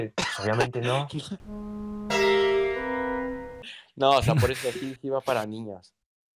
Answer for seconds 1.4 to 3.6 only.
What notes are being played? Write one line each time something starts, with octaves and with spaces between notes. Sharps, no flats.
G#3
A#3 G4 A#4 E5
C4 B4